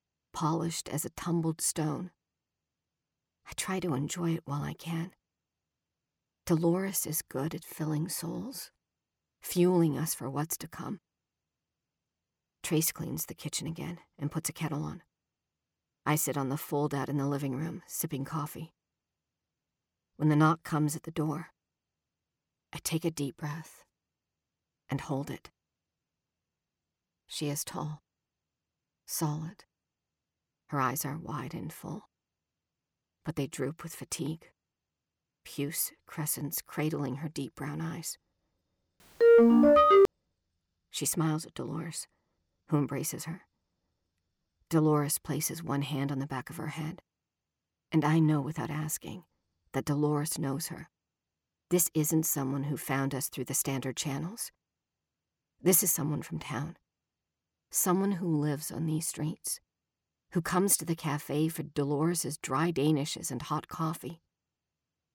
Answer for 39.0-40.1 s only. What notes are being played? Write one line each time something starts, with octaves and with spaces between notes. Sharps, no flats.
A#4
A#3
D4
D5
D#6
G4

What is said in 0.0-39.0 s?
polished as a tumbled stone. I try to enjoy it while I can. Dolores is good at filling souls, fueling us for what's to come. Trace cleans the kitchen again and puts a kettle on. I sit on the fold out in the living room, sipping coffee. When the knock comes at the door, I take a deep breath and hold it. She is tall, solid. Her eyes are wide and full, but they droop with fatigue, puce crescents cradling her deep brown eyes.